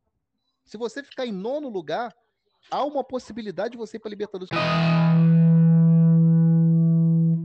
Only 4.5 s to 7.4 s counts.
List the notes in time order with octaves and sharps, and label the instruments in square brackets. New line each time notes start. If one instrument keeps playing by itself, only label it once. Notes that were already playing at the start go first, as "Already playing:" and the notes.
[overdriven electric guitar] E3 D#5